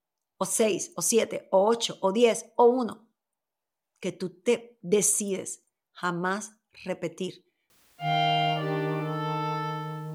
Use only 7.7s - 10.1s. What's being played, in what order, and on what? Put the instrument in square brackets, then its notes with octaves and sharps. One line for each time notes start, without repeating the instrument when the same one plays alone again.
[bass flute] D#3 [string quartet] F5 G5
[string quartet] D4 G4 D5
A4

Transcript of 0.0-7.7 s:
o seis, o siete, o ocho, o diez, o uno, que tú te decides jamás repetir